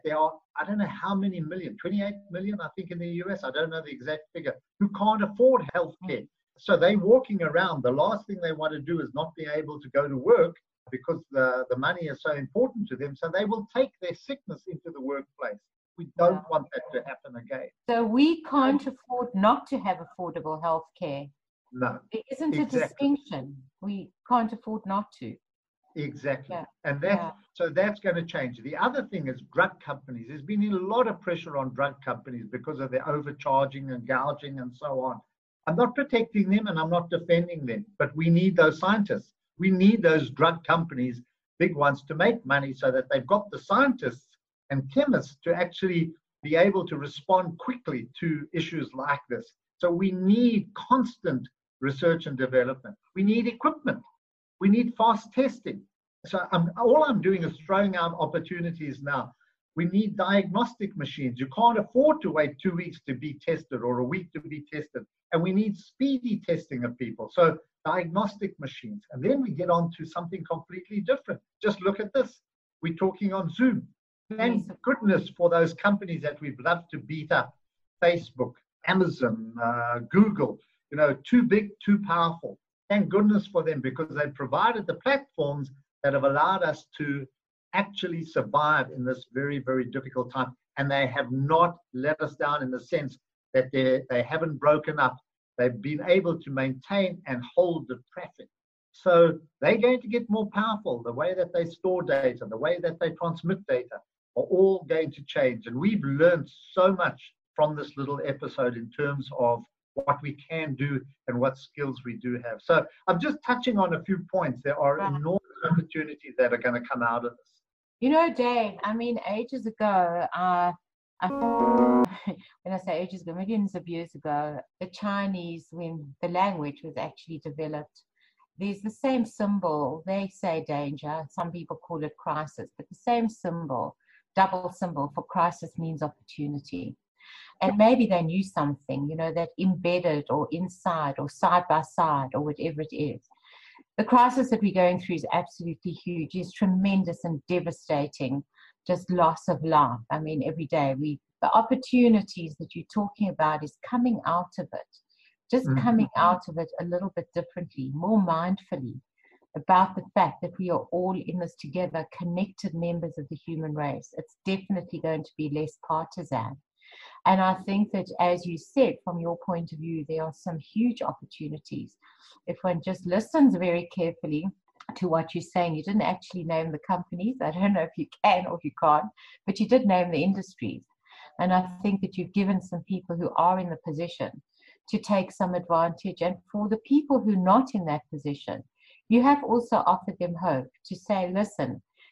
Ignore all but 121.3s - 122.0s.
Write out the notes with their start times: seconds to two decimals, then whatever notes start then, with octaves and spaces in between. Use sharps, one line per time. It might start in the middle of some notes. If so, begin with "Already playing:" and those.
Already playing: C#4
121.41 A#3
121.59 B2
121.78 B2